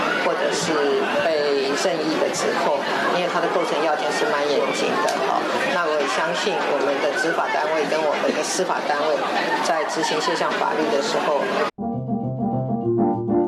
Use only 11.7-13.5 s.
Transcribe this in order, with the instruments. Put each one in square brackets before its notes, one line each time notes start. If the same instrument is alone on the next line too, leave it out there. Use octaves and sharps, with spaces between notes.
[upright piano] G3 A#3
C3
G3 A#3
C3
G3 A#3
C3
G3 A#3
A#2
G3 A#3 D4 F4
A#2
G3 A#3 D4 F4